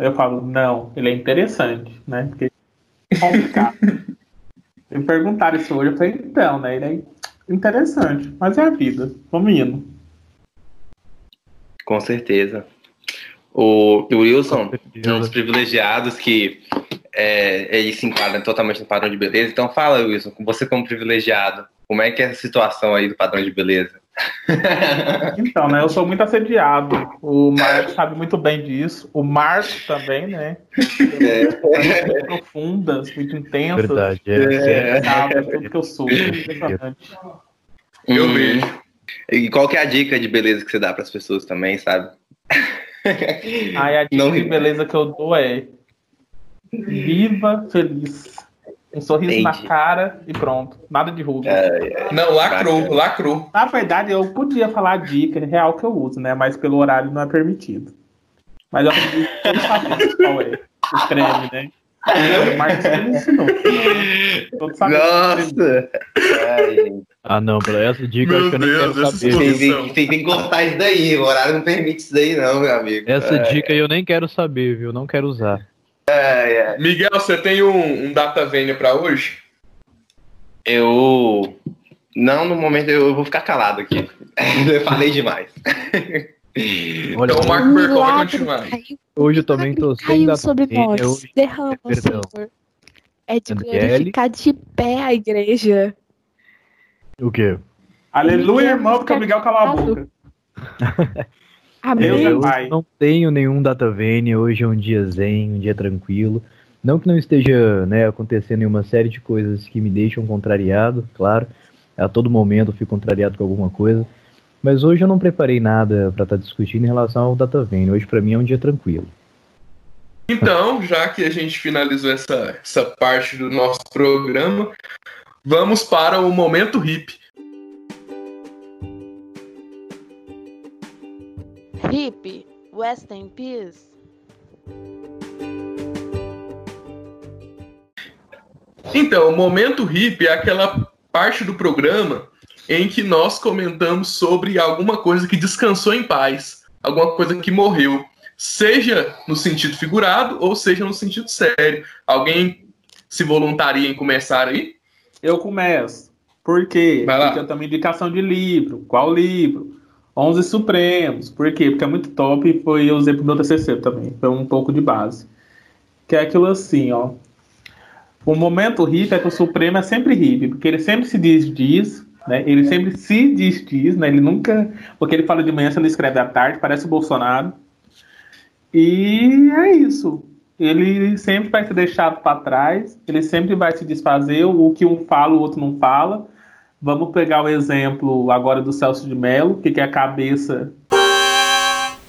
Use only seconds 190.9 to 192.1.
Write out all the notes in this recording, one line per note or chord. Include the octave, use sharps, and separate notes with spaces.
C4 G4 A#4 C#5 G5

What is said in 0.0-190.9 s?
Eu falo, não, ele é interessante, né? Porque é complicado. Me perguntaram isso hoje, eu falei, então, né? Ele é interessante, mas é a vida. Vamos indo. Com certeza. O, o Wilson é um dos privilegiados que é, ele se enquadra totalmente no padrão de beleza. Então fala, Wilson, você como privilegiado, como é que é a situação aí do padrão de beleza? Então, né? Eu sou muito assediado. O Marcos sabe muito bem disso. O Marcos também, né? É. Muito profundas, muito intensas. Verdade, é. é. Sabe tudo que eu sou. Eu hum. vejo. E qual que é a dica de beleza que você dá para as pessoas também, sabe? Aí a dica Não... de beleza que eu dou é viva feliz. Um sorriso Entendi. na cara e pronto. Nada de ruga. É, é. Não, lacrou, Bacana. lacrou. Na verdade, eu podia falar a dica real que eu uso, né? Mas pelo horário não é permitido. Mas eu acredito que todos qual é o creme, né? O Marcos me ensinou. Nossa! Ah, não, pra essa dica meu eu acho que eu não quero saber. Tem, tem, tem, que cortar isso daí, o horário não permite isso daí, não, meu amigo. Essa é. dica eu nem quero saber, viu? Não quero usar. É, é. Miguel, você tem um, um data vênia para hoje? Eu. Não, no momento eu vou ficar calado aqui. eu falei demais. Olha, então o Marco Bercon vai continuar. Hoje eu também tô sem Caiu sobre nós. Derrama, Senhor. É de glorificar de pé a igreja. O quê? Aleluia, irmão, porque o Miguel calou a boca. Deus eu não tenho nenhum data vênia, hoje é um dia zen, um dia tranquilo. Não que não esteja né, acontecendo uma série de coisas que me deixam contrariado, claro. A todo momento eu fico contrariado com alguma coisa. Mas hoje eu não preparei nada para estar tá discutindo em relação ao data vênia. Hoje para mim é um dia tranquilo. Então, já que a gente finalizou essa, essa parte do nosso programa, vamos para o momento hip. Hip, West in Peace. Então, o momento hip é aquela parte do programa em que nós comentamos sobre alguma coisa que descansou em paz, alguma coisa que morreu, seja no sentido figurado ou seja no sentido sério. Alguém se voluntaria em começar aí? Eu começo. Por quê? Porque eu tenho indicação de livro. Qual livro? 11 Supremos. Por quê? Porque é muito top e foi, eu usei pro meu TCC também. Foi um pouco de base. Que é aquilo assim, ó. O momento hippie é que o Supremo é sempre hippie, porque ele sempre se diz, diz, né? Ele sempre se diz, diz, né? Ele nunca. Porque ele fala de manhã, você não escreve à tarde, parece o Bolsonaro. E é isso. Ele sempre vai ser deixado para trás, ele sempre vai se desfazer. O que um fala, o outro não fala. Vamos pegar o exemplo agora do Celso de Mello, que é a cabeça